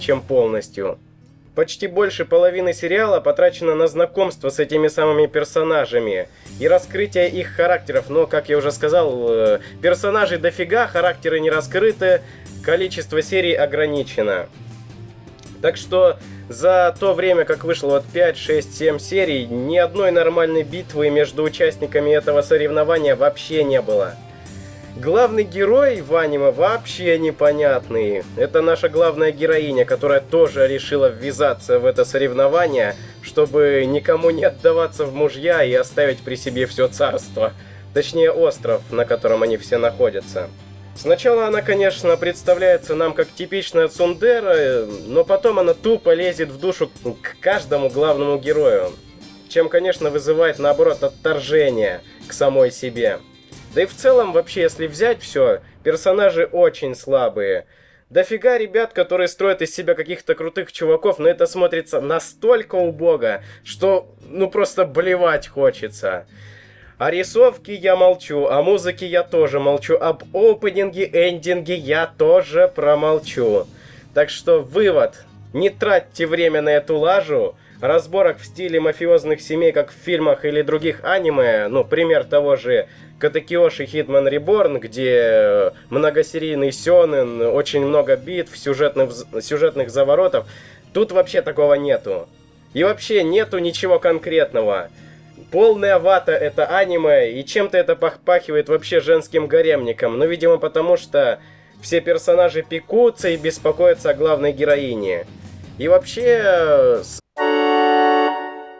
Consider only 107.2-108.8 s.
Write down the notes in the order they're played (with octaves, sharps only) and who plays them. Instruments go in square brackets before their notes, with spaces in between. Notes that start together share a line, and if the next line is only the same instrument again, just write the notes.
[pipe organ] D4 F#4 A4 C#5 F#5 A#5